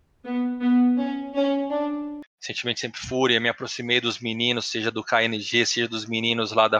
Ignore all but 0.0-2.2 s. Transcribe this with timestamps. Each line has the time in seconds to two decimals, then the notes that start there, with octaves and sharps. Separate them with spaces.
0.24 B3
0.62 B3
0.98 C#4
1.35 C#4
1.71 D4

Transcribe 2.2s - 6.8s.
recentemente sempre Fúria, me aproximei dos meninos, seja do KNG, seja dos meninos lá da